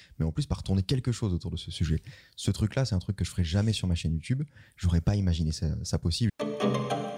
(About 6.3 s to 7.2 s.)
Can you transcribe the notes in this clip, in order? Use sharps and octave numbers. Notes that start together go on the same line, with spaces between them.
A3 D4
G2 C3 G#3 D#4 F#4
C#4 C6
D3 E5 F5 G5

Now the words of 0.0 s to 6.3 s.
mais en plus par tourner quelque chose autour de ce sujet. Ce truc-là, c'est un truc que je ferai jamais sur ma chaîne YouTube. J'aurais pas imaginé ça, ça possible.